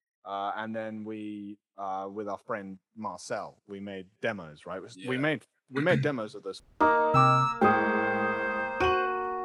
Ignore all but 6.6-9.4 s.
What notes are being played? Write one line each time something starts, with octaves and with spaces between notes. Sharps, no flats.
A#3 D#4 D#5
C3 G5 D6 E6
A2 G#3 C5 G5 D#6
F#4 D#7 F#7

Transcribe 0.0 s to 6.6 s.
Uh, and then we, uh, with our friend Marcel, we made demos. Right, We- we made we made demos of those